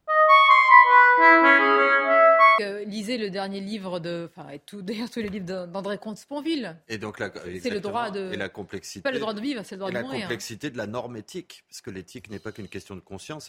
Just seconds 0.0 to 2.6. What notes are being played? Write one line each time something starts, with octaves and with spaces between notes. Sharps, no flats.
D#5
C#6
C6
B5
B4
E4
C#4
G#4
C#4
E5
C#6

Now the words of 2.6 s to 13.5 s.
Euh, lisez le dernier livre de, enfin et tout, d'ailleurs tous les livres d'André Comte-Sponville. Et donc la, c'est le droit de, et la complexité. Pas le droit de vivre, c'est le droit et de mourir. La complexité de la norme éthique, parce que l'éthique n'est pas qu'une question de conscience,